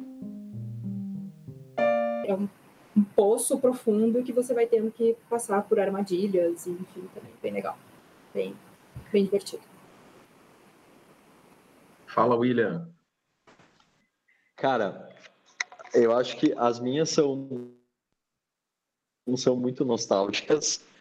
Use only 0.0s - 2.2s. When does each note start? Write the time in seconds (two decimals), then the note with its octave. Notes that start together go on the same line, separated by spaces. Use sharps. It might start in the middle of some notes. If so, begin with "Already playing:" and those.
Already playing: C4
0.22 G#3
0.53 A#2
0.84 G3
1.15 D#3
1.47 C3
1.78 A#3 D5 F5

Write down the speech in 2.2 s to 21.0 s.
É um, um poço profundo que você vai tendo que passar por armadilhas, enfim, também bem legal, bem, bem divertido. Fala, William. Cara, eu acho que as minhas são não são muito nostálgicas.